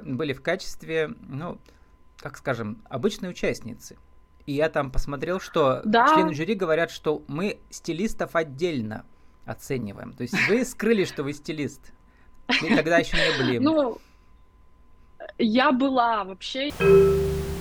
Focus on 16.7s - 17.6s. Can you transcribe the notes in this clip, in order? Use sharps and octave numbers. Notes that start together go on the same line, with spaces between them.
D2 F3 G4 A#4